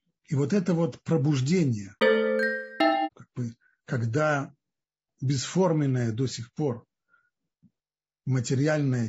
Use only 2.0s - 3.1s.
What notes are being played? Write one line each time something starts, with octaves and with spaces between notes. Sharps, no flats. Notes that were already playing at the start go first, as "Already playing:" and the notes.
A3 A4 C5 A6
G6 A#6
D#4 E5 G5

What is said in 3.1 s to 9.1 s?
как бы, когда бесформенная до сих пор материальная